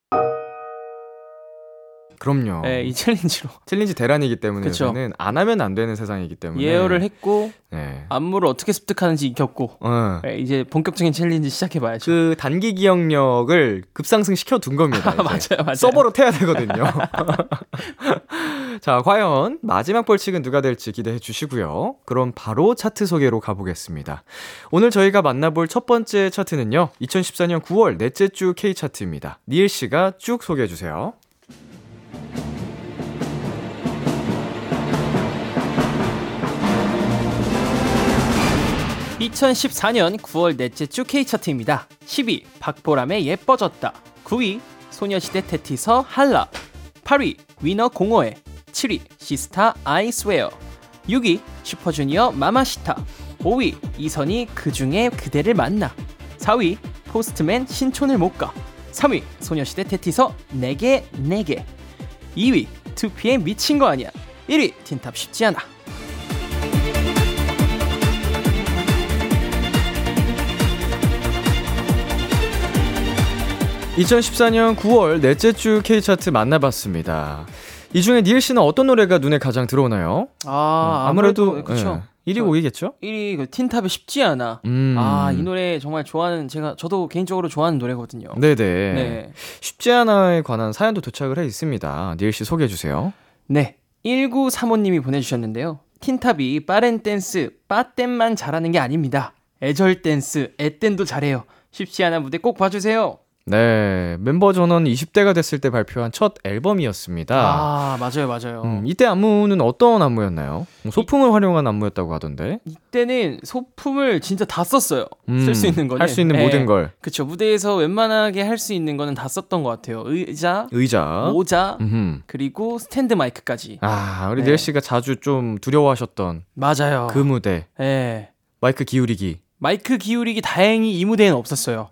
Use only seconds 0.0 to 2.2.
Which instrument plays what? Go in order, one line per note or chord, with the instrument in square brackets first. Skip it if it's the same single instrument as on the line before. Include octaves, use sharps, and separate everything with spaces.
[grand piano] A#4 D#5 F#5 D#6